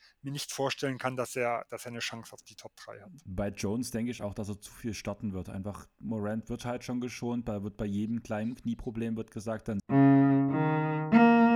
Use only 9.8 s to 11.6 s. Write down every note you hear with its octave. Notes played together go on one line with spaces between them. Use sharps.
C#3
D#3
A#3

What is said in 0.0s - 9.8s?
mir nicht vorstellen kann, dass er, dass er eine Chance auf die Top 3 hat. Bei Jones denke ich auch, dass er zu viel starten wird. Einfach Morant wird halt schon geschont, da wird bei jedem kleinen Knieproblem wird gesagt, dann